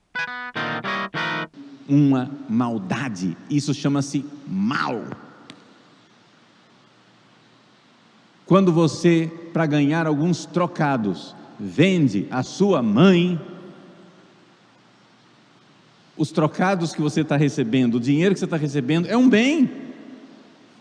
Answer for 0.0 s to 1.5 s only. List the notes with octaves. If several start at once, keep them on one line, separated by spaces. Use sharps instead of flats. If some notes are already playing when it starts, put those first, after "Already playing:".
B4 G#5
B3
A#2 D3 D#3 C4 D#4 F4
G3 A#3 E4 A4 C#5 D#5
D#3 F3 A3 D#4 A#4 B4